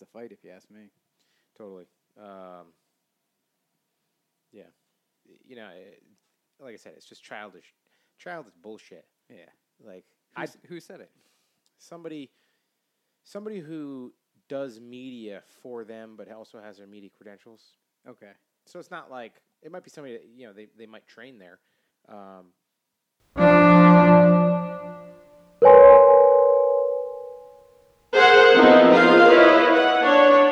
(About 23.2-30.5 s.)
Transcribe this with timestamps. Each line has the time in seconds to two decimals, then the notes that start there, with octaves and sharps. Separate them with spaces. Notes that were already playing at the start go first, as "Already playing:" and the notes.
23.38 F3 D4
25.62 A#4 B4 C#5 G#5 C6
28.13 G#4 A#4 C5 F#5
28.54 F3 B3 C4 D#4 E4
28.93 F4 G#4 A#4 C5 D#5 F5
29.28 E4 B4 C#5 D#5
29.74 F#5
30.03 D4 C#5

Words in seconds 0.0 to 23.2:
fight if you ask me. Totally. Um, yeah. You know, it, like I said, it's just childish, childish bullshit. Yeah. Like Who, I, who said it? somebody, somebody who does media for them, but also has their media credentials. Okay. So it's not like it might be somebody that you know they, they might train there, um,